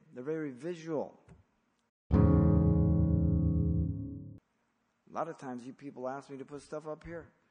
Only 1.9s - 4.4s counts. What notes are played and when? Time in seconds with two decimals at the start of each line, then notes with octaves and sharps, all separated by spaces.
2.11 D1 E2 G#2 C#3